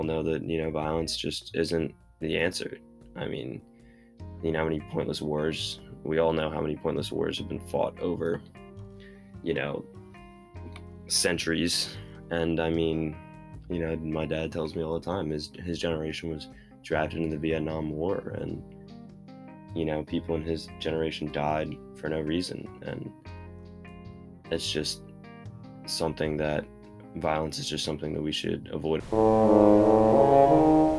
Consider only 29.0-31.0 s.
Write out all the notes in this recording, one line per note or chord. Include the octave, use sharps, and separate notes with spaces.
A2
G#2
A2
C#3
D#3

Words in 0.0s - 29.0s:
know that, you know, violence just isn't the answer. I mean, you know how many pointless wars, we all know how many pointless wars have been fought over, you know, centuries. And I mean, you know, my dad tells me all the time his, his generation was drafted into the Vietnam War. And, you know, people in his generation died for no reason. And it's just something that violence is just something that we should avoid